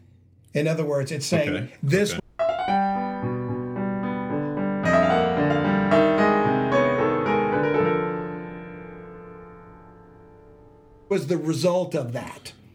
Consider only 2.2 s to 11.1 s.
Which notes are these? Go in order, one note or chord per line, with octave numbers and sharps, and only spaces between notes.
E5
F5
F#5
G3 G5
B3
B2
B2
G3
B3
D3
G3
F2 D#5
E5
F5
A#3 F#5
D3
F5
G3
D#3 E5
G#3 D#5
C3
B3 C#5
D#3 A4
G#3 A#4
D3 B4
A#4
A4
F3 A#4